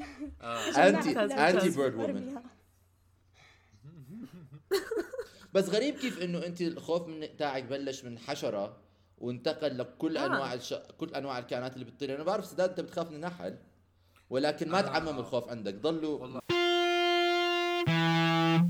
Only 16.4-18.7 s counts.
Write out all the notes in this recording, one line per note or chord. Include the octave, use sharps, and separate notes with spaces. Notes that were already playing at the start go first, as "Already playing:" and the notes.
F4
E3